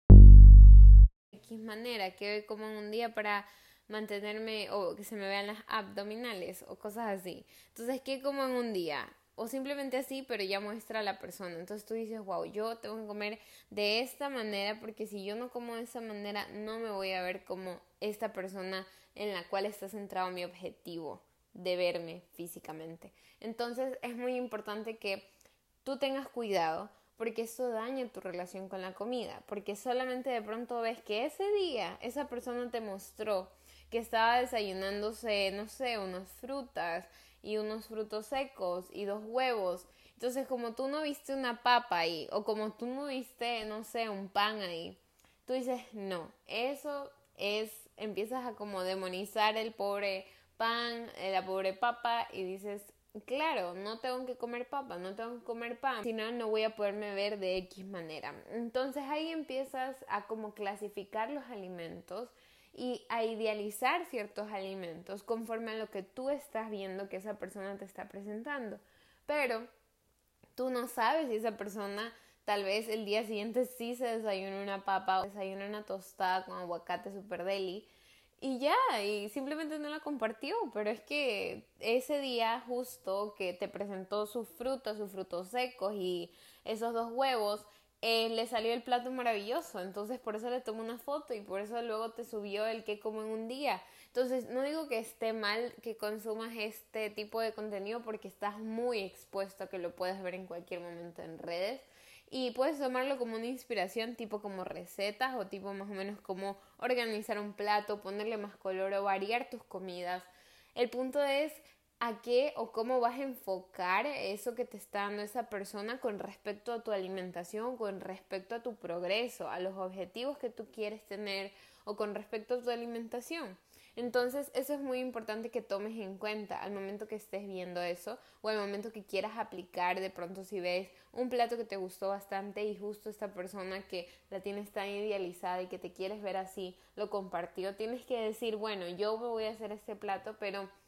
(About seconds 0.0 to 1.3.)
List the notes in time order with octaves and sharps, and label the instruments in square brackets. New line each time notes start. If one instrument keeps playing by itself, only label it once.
[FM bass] G1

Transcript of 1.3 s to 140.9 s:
X manera, que como en un día para mantenerme o que se me vean las abdominales o cosas así. Entonces, ¿qué como en un día? O simplemente así, pero ya muestra a la persona. Entonces tú dices, wow, yo tengo que comer de esta manera porque si yo no como de esa manera, no me voy a ver como esta persona en la cual está centrado mi objetivo de verme físicamente. Entonces es muy importante que tú tengas cuidado porque eso daña tu relación con la comida, porque solamente de pronto ves que ese día esa persona te mostró que estaba desayunándose, no sé, unas frutas y unos frutos secos y dos huevos. Entonces, como tú no viste una papa ahí, o como tú no viste, no sé, un pan ahí, tú dices, no, eso es, empiezas a como demonizar el pobre pan, eh, la pobre papa, y dices, claro, no tengo que comer papa, no tengo que comer pan, si no, no voy a poderme ver de X manera. Entonces ahí empiezas a como clasificar los alimentos y a idealizar ciertos alimentos conforme a lo que tú estás viendo que esa persona te está presentando. Pero tú no sabes si esa persona tal vez el día siguiente sí se desayuna una papa o desayuna una tostada con aguacate super deli y ya, y simplemente no la compartió, pero es que ese día justo que te presentó sus frutas, sus frutos secos y esos dos huevos, eh, le salió el plato maravilloso, entonces por eso le tomó una foto y por eso luego te subió el que como en un día. Entonces no digo que esté mal que consumas este tipo de contenido porque estás muy expuesto a que lo puedas ver en cualquier momento en redes y puedes tomarlo como una inspiración tipo como recetas o tipo más o menos como organizar un plato, ponerle más color o variar tus comidas. El punto es a qué o cómo vas a enfocar eso que te está dando esa persona con respecto a tu alimentación, con respecto a tu progreso, a los objetivos que tú quieres tener o con respecto a tu alimentación. Entonces, eso es muy importante que tomes en cuenta al momento que estés viendo eso o al momento que quieras aplicar de pronto si ves un plato que te gustó bastante y justo esta persona que la tienes tan idealizada y que te quieres ver así lo compartió, tienes que decir, bueno, yo voy a hacer este plato, pero